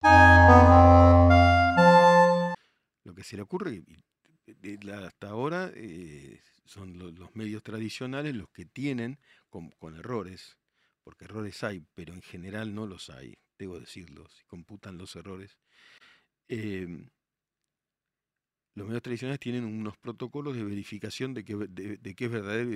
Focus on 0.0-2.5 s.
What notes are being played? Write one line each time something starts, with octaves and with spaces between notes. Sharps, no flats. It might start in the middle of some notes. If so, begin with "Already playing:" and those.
F2 D#4 G#5
B3
C4
F5
F3 A5